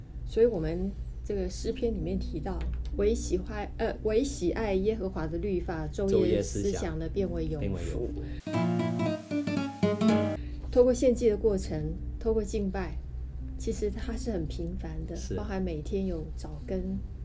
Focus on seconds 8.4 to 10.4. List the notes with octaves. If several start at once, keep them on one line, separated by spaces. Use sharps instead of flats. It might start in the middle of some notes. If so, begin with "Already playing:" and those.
D#4
A#2 F3 E4
E4
E4
D#4
D4
D4
C#4
G#3
A3
G2 D#3 G3 G#3